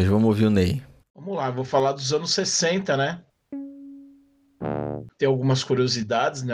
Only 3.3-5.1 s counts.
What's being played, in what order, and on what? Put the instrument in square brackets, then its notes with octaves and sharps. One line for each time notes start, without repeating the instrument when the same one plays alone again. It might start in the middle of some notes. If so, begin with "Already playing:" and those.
[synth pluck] C#4
[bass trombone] D2 [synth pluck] A#2 F3